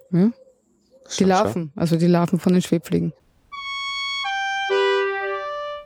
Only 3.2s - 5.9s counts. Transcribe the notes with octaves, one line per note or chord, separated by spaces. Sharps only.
C#6
G5
G4 B4
D5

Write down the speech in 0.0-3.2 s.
Ja. Die Larven, also die Larven von den Schwebfliegen.